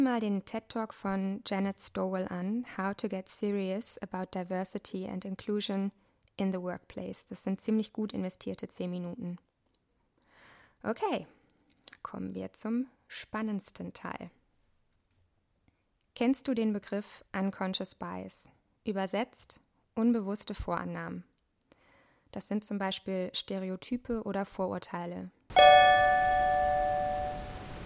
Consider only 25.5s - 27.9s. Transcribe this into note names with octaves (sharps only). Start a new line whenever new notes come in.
D5 F#5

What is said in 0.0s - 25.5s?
mal den TED Talk von Janet Stowell an, How to Get Serious About Diversity and Inclusion in the Workplace. Das sind ziemlich gut investierte zehn Minuten. Okay, kommen wir zum spannendsten Teil. Kennst du den Begriff Unconscious Bias? Übersetzt unbewusste Vorannahmen. Das sind zum Beispiel Stereotype oder Vorurteile.